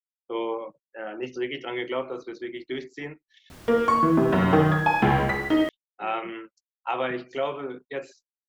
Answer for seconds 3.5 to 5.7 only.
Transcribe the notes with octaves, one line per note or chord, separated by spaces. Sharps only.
A#3
C#6
E3
C3
F#2
D#3
G#6
G#5
C#2
B6
D#4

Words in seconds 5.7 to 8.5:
Ähm, aber ich glaube jetzt,